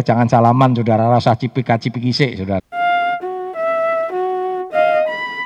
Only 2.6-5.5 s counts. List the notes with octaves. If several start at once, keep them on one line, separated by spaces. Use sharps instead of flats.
F5
F#4
E5
F#4
D#5 F5
B5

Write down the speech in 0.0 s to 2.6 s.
Jangan salaman saudara rasa cipika cipikise saudara.